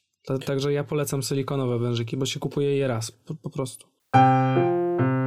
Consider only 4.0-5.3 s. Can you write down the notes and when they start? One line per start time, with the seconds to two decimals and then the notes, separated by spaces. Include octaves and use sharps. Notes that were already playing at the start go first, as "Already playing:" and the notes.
4.14 C3 G5
4.56 F3
4.99 C3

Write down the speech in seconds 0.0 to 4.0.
Ta- Także ja polecam silikonowe wężyki, bo się kupuje je raz po, po prostu.